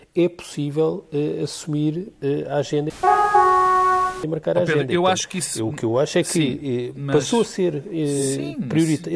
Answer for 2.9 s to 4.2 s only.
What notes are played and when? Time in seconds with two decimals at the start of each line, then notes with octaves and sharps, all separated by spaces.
3.03 F#4
3.08 G#4
3.23 G#4
3.35 F#4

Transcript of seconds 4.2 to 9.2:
e marcar oh, Pedro, a agenda. Eu Portanto, acho que isso... Eu, o que eu acho é que sim, mas... passou a ser sim, prioritário,